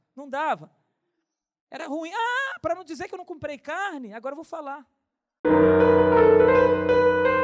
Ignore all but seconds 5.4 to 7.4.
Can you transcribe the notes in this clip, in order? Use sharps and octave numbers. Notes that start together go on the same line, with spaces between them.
F#2 D#3 B4
A#4
B4
B4
A#4
A4
B4
C5
B4
B4
C5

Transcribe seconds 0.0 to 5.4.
Não dava. Era ruim. Ah, para não dizer que eu não comprei carne, agora eu vou falar.